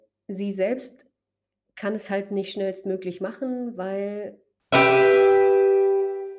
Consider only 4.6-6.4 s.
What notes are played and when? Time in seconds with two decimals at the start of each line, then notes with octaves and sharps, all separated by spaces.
4.72 G4 B4 E5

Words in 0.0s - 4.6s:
sie selbst kann es halt nicht schnellstmöglich machen, weil